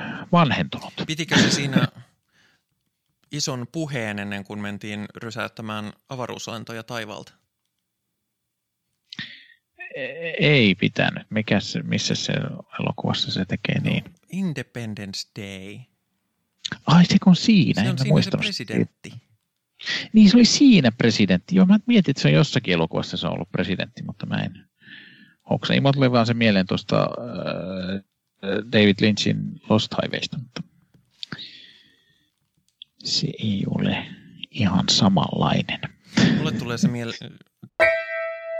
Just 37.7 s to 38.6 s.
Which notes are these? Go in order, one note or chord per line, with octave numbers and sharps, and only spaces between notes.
E5 G6 A#6 B6 C#7 D7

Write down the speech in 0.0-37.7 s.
vanhentunut. Pitikö se siinä ison puheen ennen kuin mentiin rysäyttämään avaruuslentoja taivalta? E-, ei pitänyt. Mikä se, missä se elokuvassa se tekee niin? Independence Day. Ai se on siinä, se on siinä se presidentti. Niin se oli siinä presidentti. Joo, mä mietin, että se on jossakin elokuvassa se on ollut presidentti, mutta mä en hoksa. Ei tuli vaan se mieleen tuosta äh, David Lynchin Lost Highwaysta, mutta se ei ole ihan samanlainen. Mulle tulee se, miele-